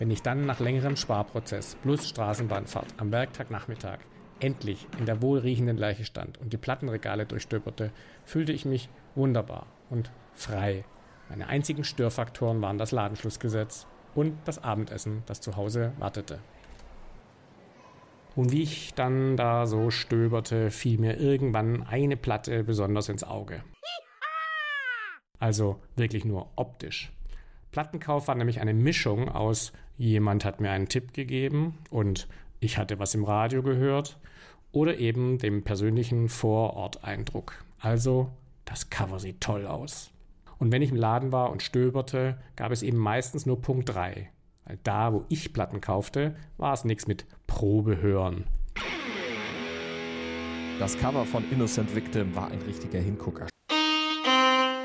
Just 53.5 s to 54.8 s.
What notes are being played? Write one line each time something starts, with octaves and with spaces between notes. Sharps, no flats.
D#4
C4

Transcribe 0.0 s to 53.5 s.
Wenn ich dann nach längerem Sparprozess plus Straßenbahnfahrt am Werktagnachmittag endlich in der wohlriechenden Leiche stand und die Plattenregale durchstöberte, fühlte ich mich wunderbar und frei. Meine einzigen Störfaktoren waren das Ladenschlussgesetz und das Abendessen, das zu Hause wartete. Und wie ich dann da so stöberte, fiel mir irgendwann eine Platte besonders ins Auge. Also wirklich nur optisch. Plattenkauf war nämlich eine Mischung aus jemand hat mir einen Tipp gegeben und ich hatte was im Radio gehört oder eben dem persönlichen Vororteindruck. Also das Cover sieht toll aus. Und wenn ich im Laden war und stöberte, gab es eben meistens nur Punkt 3. Weil da, wo ich Platten kaufte, war es nichts mit Probe hören. Das Cover von Innocent Victim war ein richtiger Hingucker.